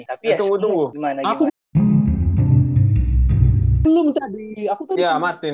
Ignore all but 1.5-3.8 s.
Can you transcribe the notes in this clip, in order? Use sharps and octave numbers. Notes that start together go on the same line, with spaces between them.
D3 F3 G3 G#3
D1 F2
G#2 C3 D4
G#2
B1
C2 G2 B2